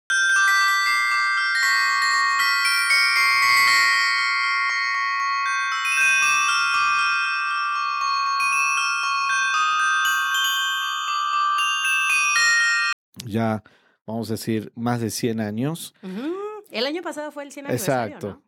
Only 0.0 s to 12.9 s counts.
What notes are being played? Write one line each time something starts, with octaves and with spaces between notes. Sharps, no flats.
F6 G6
G6
D6
B6
D6
B6
D6 C7
D6
F6
A#6
C#6 B6
C#6
A#6
C#6
F6 B6
F6 D7
F6 C#7
C#6 C7
C#6 B6
C7
B6
F6 A#6
F6
F6
F6
C#6
C#6
C#6
G6
E6
D#7
E7
G6 D#7
D6 E7
F6
D6
F6
F6
F6
C#6
C#6
C#6
D#7
C#6 E7
F6
C#6
G6
D#6
G6
G6 F#7
G6 G7
F#7
G6
D6
D6
D6
G6 F7
G6 E7
D6 D#7
F6 A#6
F6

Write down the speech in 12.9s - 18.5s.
Ya vamos a decir, más de 100 años. El año pasado fue el 100 Exacto.